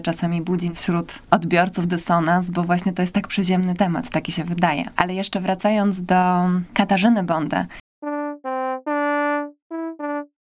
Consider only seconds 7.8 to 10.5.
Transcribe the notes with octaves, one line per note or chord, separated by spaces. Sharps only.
D4
C4
D4
E4
D4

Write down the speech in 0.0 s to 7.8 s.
czasami budzi wśród odbiorców dysonans, bo właśnie to jest tak przyziemny temat, taki się wydaje. Ale jeszcze wracając do Katarzyny Bondę,